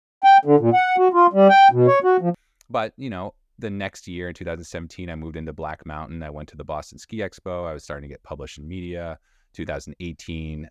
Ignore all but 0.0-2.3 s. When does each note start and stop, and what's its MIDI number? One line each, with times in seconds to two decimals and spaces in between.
0.24 0.38 79
0.45 0.56 50
0.60 0.70 46
0.73 0.96 78
0.98 1.08 66
1.13 1.27 65
1.33 1.48 55
1.49 1.68 79
1.72 1.87 47
1.87 1.99 73
2.04 2.17 66
2.21 2.29 53